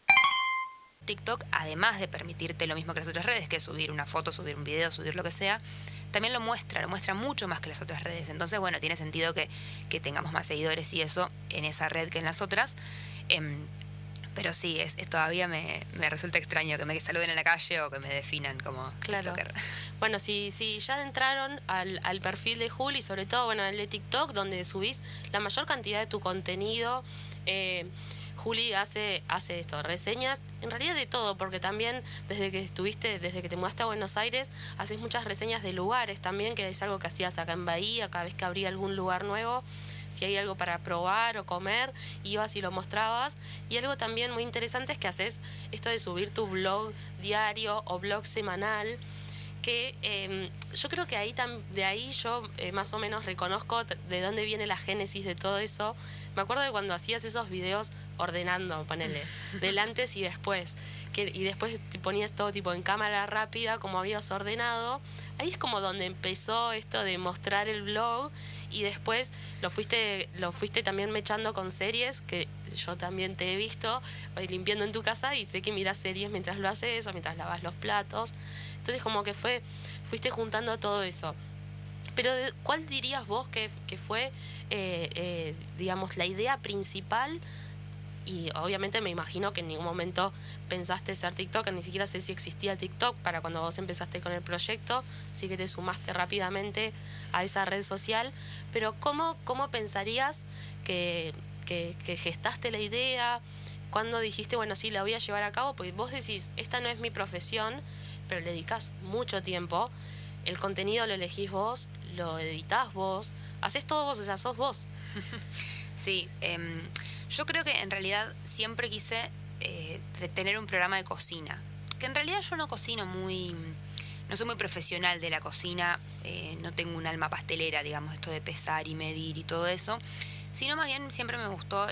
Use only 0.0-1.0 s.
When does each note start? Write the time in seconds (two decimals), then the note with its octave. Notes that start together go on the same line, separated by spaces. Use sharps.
0.10 G5
0.17 C6
0.24 C#6
0.31 C6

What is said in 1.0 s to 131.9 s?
TikTok, además de permitirte lo mismo que las otras redes, que es subir una foto, subir un video, subir lo que sea, también lo muestra, lo muestra mucho más que las otras redes. Entonces, bueno, tiene sentido que, tengamos más seguidores y eso en esa red que en las otras. Em, pero sí, es, todavía me, resulta extraño que me saluden en la calle o que me definan como claro. Bueno, si, si ya entraron al, al perfil de Juli, sobre todo, bueno, el de TikTok, donde subís la mayor cantidad de tu contenido, eh, Juli hace, hace esto, reseñas, en realidad de todo, porque también desde que estuviste, desde que te mudaste a Buenos Aires, haces muchas reseñas de lugares también, que es algo que hacías acá en Bahía, cada vez que abría algún lugar nuevo, si hay algo para probar o comer, ibas y lo mostrabas. Y algo también muy interesante es que haces esto de subir tu blog diario o blog semanal que em, yo creo que ahí de ahí yo eh, más o menos reconozco de dónde viene la génesis de todo eso. Me acuerdo de cuando hacías esos videos ordenando, ponele, del antes y después, que, y después te ponías todo tipo en cámara rápida, como habías ordenado. Ahí es como donde empezó esto de mostrar el blog y después lo fuiste, lo fuiste también mechando con series, que yo también te he visto eh, limpiando en tu casa y sé que miras series mientras lo haces o mientras lavas los platos. Entonces como que fue, fuiste juntando todo eso. Pero ¿cuál dirías vos que, fue, eh, eh, digamos, la idea principal? Y obviamente me imagino que en ningún momento pensaste ser TikTok, ni siquiera sé si existía TikTok para cuando vos empezaste con el proyecto, sí que te sumaste rápidamente a esa red social, pero ¿cómo, cómo pensarías que, que, que gestaste la idea? ¿Cuándo dijiste, bueno, sí, la voy a llevar a cabo? Porque vos decís, esta no es mi profesión, pero le dedicas mucho tiempo. El contenido lo elegís vos, lo editas vos, haces todo vos, o sea, sos vos. Sí, em, yo creo que en realidad siempre quise eh, tener un programa de cocina. Que en realidad yo no cocino muy. No soy muy profesional de la cocina, eh, no tengo un alma pastelera, digamos, esto de pesar y medir y todo eso. Sino más bien siempre me gustó